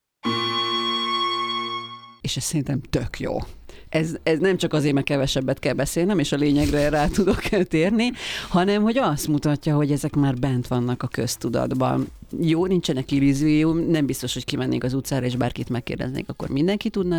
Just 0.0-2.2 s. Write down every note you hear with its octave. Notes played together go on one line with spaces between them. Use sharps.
A#2 C#6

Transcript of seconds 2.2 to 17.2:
és ez szerintem tök jó ez, ez nem csak azért, mert kevesebbet kell beszélnem, és a lényegre rá tudok térni, hanem hogy azt mutatja, hogy ezek már bent vannak a köztudatban. Jó, nincsenek illúzió, nem biztos, hogy kimennék az utcára, és bárkit megkérdeznék, akkor mindenki tudna